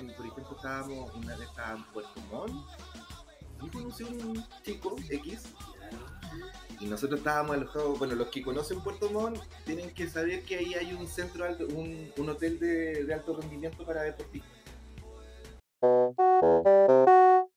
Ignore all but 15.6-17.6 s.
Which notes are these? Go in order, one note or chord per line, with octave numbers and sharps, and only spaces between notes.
B2
F#4
E2
G3
C3
F#4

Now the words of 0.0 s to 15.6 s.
Por ejemplo, estábamos, una vez estábamos en Puerto Montt y conocí a un chico X y nosotros estábamos alojados, bueno, los que conocen Puerto Montt tienen que saber que ahí hay un centro, alto- un, un hotel de, de alto rendimiento para deportistas.